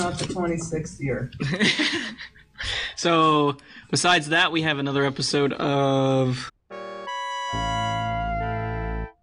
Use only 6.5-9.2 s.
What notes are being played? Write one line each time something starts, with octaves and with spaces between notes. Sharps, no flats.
A#2 G3 C#5
C#5 B5
A1 F5
E4 A4 G5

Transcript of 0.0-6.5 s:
not the 26th year. So besides that, we have another episode of